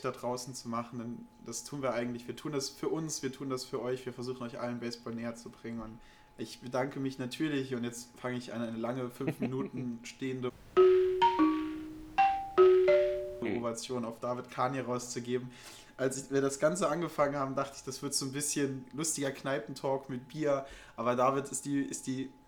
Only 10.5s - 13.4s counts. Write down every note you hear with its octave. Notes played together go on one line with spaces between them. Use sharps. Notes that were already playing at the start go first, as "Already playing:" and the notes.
F#4
A#5
D#4
G5
F#4
D5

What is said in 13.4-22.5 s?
Ovation auf David Kanye rauszugeben. Als wir das Ganze angefangen haben, dachte ich, das wird so ein bisschen lustiger Kneipentalk mit Bier. Aber David ist die, ist die